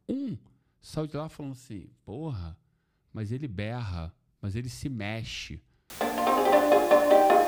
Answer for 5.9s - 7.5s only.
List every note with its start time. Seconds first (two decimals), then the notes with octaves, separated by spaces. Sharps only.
6.01 A#3 D4
6.18 F4
6.27 C4 D#4
6.38 G#4
6.45 G4
6.52 D4 F4
6.72 F4 G#4
6.91 D4 F4
7.11 D#4 G4
7.30 F4 G#4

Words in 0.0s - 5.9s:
Um saiu de lá falando assim, porra, mas ele berra, mas ele se mexe,